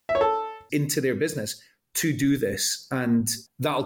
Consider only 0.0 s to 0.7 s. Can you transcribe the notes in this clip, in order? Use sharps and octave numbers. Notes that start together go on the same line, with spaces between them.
E5
C#5
A4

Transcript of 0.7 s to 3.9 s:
into their business to do this, and that'll